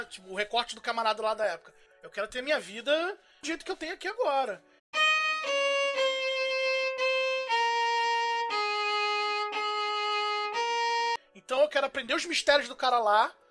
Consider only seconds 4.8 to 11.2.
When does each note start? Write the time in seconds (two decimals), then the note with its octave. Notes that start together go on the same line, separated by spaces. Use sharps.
4.94 D#5
5.45 C#5
5.96 C5
6.98 C5
7.48 A#4
8.50 G#4
9.53 G#4
10.54 A#4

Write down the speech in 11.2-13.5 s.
Então eu quero aprender os mistérios do cara lá